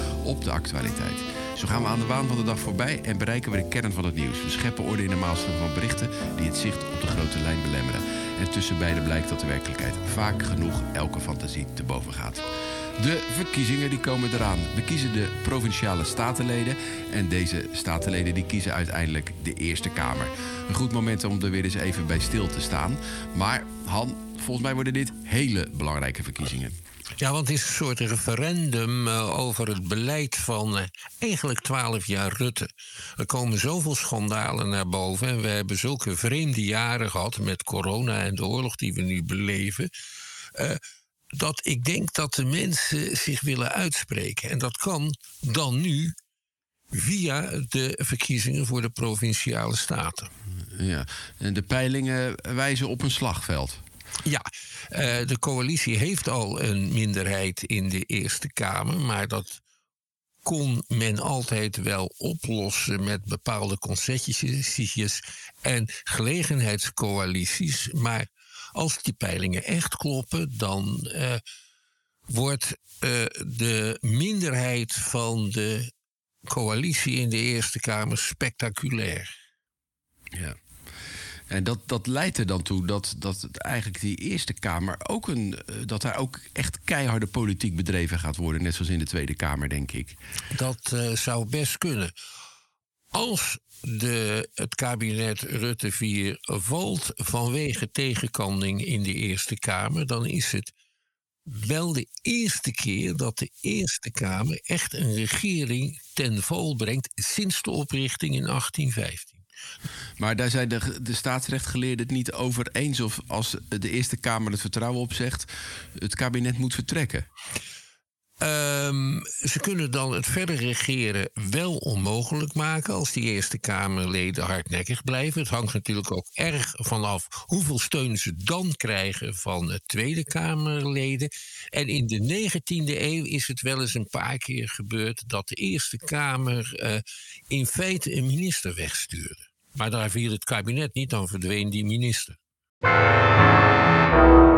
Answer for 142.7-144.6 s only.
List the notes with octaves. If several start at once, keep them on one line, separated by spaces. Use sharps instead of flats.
E2 G#2 C3 A4 B4 C5 F5
G#2 E3 C#4 A5
B1 E2 B2 D#3 E4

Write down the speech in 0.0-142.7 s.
op de actualiteit. Zo gaan we aan de waan van de dag voorbij en bereiken we de kern van het nieuws. We scheppen orde in de maalstroom van berichten die het zicht op de grote lijn belemmeren. En tussen beiden blijkt dat de werkelijkheid vaak genoeg elke fantasie te boven gaat. De verkiezingen die komen eraan. We kiezen de provinciale statenleden. En deze statenleden die kiezen uiteindelijk de Eerste Kamer. Een goed moment om er weer eens even bij stil te staan. Maar Han, volgens mij worden dit hele belangrijke verkiezingen. Ja, want het is een soort referendum uh, over het beleid van uh, eigenlijk twaalf jaar Rutte. Er komen zoveel schandalen naar boven en we hebben zulke vreemde jaren gehad met corona en de oorlog die we nu beleven. Uh, dat ik denk dat de mensen zich willen uitspreken. En dat kan dan nu via de verkiezingen voor de provinciale staten. Ja, en de peilingen wijzen op een slagveld. Ja, uh, de coalitie heeft al een minderheid in de Eerste Kamer, maar dat kon men altijd wel oplossen met bepaalde concessies en gelegenheidscoalities. Maar als die peilingen echt kloppen, dan uh, wordt uh, de minderheid van de coalitie in de Eerste Kamer spectaculair. Ja. En dat, dat leidt er dan toe dat, dat eigenlijk die Eerste Kamer ook een. eh, dat daar ook echt keiharde politiek bedreven gaat worden. Net zoals in de Tweede Kamer, denk ik. Dat uh, zou best kunnen. Als de, het kabinet Rutte 4 valt vanwege tegenkanting in de Eerste Kamer, dan is het wel de eerste keer dat de Eerste Kamer echt een regering ten val brengt sinds de oprichting in 1815. Maar daar zijn de, de staatsrechtgeleerden het niet over eens of als de Eerste Kamer het vertrouwen opzegt, het kabinet moet vertrekken. Um, ze kunnen dan het verder regeren wel onmogelijk maken als die Eerste Kamerleden hardnekkig blijven. Het hangt natuurlijk ook erg vanaf hoeveel steun ze dan krijgen van de Tweede Kamerleden. En in de 19e eeuw is het wel eens een paar keer gebeurd dat de Eerste Kamer uh, in feite een minister wegstuurde. Maar daar viel het kabinet niet, dan verdween die minister.